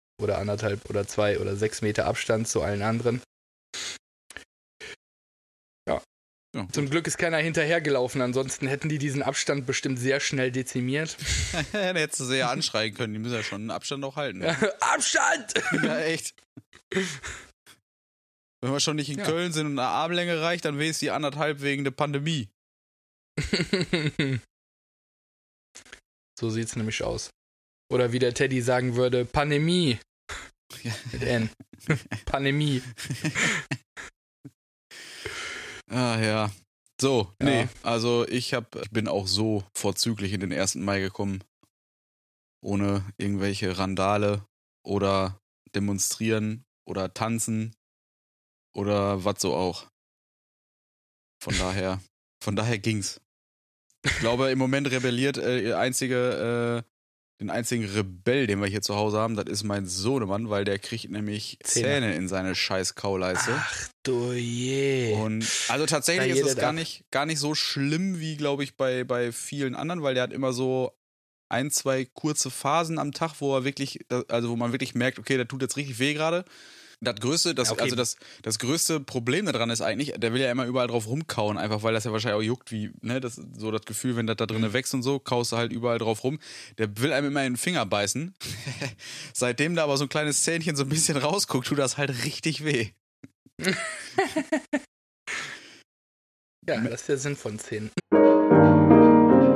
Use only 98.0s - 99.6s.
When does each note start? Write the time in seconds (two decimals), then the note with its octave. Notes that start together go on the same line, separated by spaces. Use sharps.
98.12 G#3 D#4 A#4 C#5
98.50 G2 D#3 G3 A#3
98.90 G3 A#3 D#4 G#4
99.29 C#3 G3 C4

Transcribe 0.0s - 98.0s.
oder anderthalb oder zwei oder sechs Meter Abstand zu allen anderen. Ja, Zum Glück ist keiner hinterhergelaufen, ansonsten hätten die diesen Abstand bestimmt sehr schnell dezimiert. Dann hättest du sie ja anschreien können. Die müssen ja schon einen Abstand auch halten. Ne? Abstand! Ja, echt. Wenn wir schon nicht in Ja. Köln sind und eine Armlänge reicht, dann wäre es die anderthalb wegen der Pandemie. So sieht's nämlich aus. Oder wie der Teddy sagen würde, Pandemie. Mit N. Pandemie. Ah ja. So, Ja. nee, also ich hab, ich bin auch so vorzüglich in den 1. Mai gekommen. Ohne irgendwelche Randale oder demonstrieren oder tanzen oder was so auch. Von daher, von daher ging's. Ich glaube, im Moment rebelliert äh, einzige, äh, den einzigen Rebell, den wir hier zu Hause haben, das ist mein Sohnemann, weil der kriegt nämlich Zähne. Zähne in seine scheiß Kauleiste. Ach du je. Und also tatsächlich ist es gar nicht, gar nicht so schlimm wie, glaube ich, bei, bei vielen anderen, weil der hat immer so ein, zwei kurze Phasen am Tag, wo er wirklich, also wo man wirklich merkt, okay, der tut jetzt richtig weh gerade. Das größte, das, okay. also das, das größte Problem daran ist eigentlich, der will ja immer überall drauf rumkauen, einfach weil das ja wahrscheinlich auch juckt, wie, ne, das, so das Gefühl, wenn das da drinnen wächst und so, kaust du halt überall drauf rum. Der will einem immer in den Finger beißen. Seitdem da aber so ein kleines Zähnchen so ein bisschen rausguckt, tut das halt richtig weh. Ja, das ist der Sinn von 10.